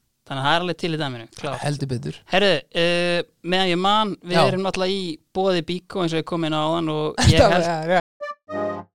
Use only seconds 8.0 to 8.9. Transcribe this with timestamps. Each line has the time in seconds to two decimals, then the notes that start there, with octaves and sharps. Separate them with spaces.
8.22 D5
8.50 G2 F3 G#3 D#5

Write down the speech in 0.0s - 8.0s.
Þannig að það er alveg til í dæminu, klart heldur betur. Herðu, uh, meðan ég man, við Já. erum náttúrulega í bóði bíkó eins og ég kom inn á áðan og ég Það held var- já,